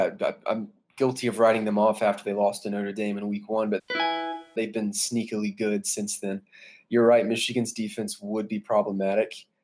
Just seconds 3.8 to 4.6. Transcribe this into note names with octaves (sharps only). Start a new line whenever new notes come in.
E4 B4 G#5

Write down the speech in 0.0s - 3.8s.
I, I, I'm guilty of writing them off after they lost to Notre Dame in week one, but